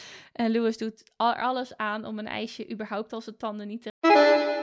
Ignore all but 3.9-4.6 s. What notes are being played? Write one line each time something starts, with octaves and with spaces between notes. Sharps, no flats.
E4
G#4
D4